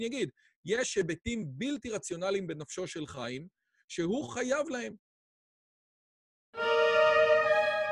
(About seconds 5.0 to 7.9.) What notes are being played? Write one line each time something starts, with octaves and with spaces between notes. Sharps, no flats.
A#4 D5 D#5
G#5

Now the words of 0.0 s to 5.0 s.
יגיד, יש היבטים בלתי רציונליים בנפשו של חיים, שהוא חייב להם.